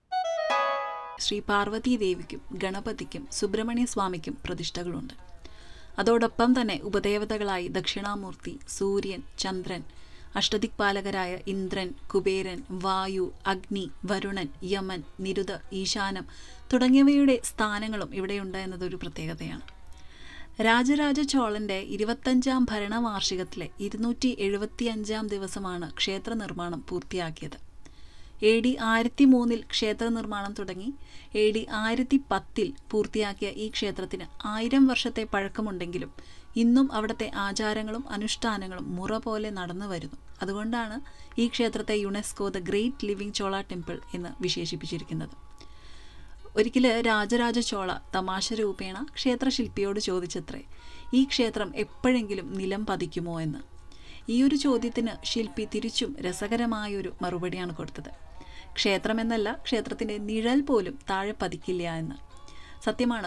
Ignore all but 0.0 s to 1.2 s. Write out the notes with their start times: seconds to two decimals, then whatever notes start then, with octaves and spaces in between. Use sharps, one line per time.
0.12 F#5
0.24 E5
0.38 D#5
0.50 B4 C#5 E5 G#5 D#6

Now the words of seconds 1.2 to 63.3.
ശ്രീ പാർവതി ദേവിക്കും ഗണപതിക്കും സുബ്രഹ്മണ്യ സ്വാമിക്കും പ്രതിഷ്ഠകളുണ്ട്. അതോടൊപ്പം തന്നെ ഉപദേവതകളായി ദക്ഷിണാമൂർത്തി സൂര്യൻ ചന്ദ്രൻ അഷ്ടദിക്പാലകരായ ഇന്ദ്രൻ കുബേരൻ വായു അഗ്നി വരുണൻ യമൻ നിരുത ഈശാനം തുടങ്ങിയവയുടെ സ്ഥാനങ്ങളും ഇവിടെയുണ്ട് എന്നതൊരു പ്രത്യേകതയാണ്. രാജരാജ ചോളന്റെ ഇരുപത്തഞ്ചാം ഭരണവാർഷികത്തിലെ ഇരുന്നൂറ്റി എഴുപത്തിയഞ്ചാം ദിവസമാണ് ക്ഷേത്ര നിർമ്മാണം പൂർത്തിയാക്കിയത്. എ ഡി ആയിരത്തി മൂന്നിൽ ക്ഷേത്ര നിർമ്മാണം തുടങ്ങി എ ഡി ആയിരത്തി പത്തിൽ പൂർത്തിയാക്കിയ ഈ ക്ഷേത്രത്തിന് ആയിരം വർഷത്തെ പഴക്കമുണ്ടെങ്കിലും ഇന്നും അവിടുത്തെ ആചാരങ്ങളും അനുഷ്ഠാനങ്ങളും മുറ പോലെ നടന്നു വരുന്നു. അതുകൊണ്ടാണ് ഈ ക്ഷേത്രത്തെ UNESCO the great living Chola temple എന്ന് വിശേഷിപ്പിച്ചിരിക്കുന്നത്. ഒരിക്കൽ രാജരാജ ചോള തമാശ രൂപേണ ക്ഷേത്രശില്പിയോട് ചോദിച്ചത്രേ ഈ ക്ഷേത്രം എപ്പോഴെങ്കിലും നിലം പതിക്കുമോ എന്ന്? ഈ ഒരു ചോദ്യത്തിന് ശില്പി തിരിച്ചും രസകരമായൊരു മറുപടിയാണ് കൊടുത്തത്. ക്ഷേത്രമെന്നല്ല ക്ഷേത്രത്തിന്റെ നിഴൽ പോലും താഴെ പതിക്കില്ല എന്ന്. സത്യമാണ്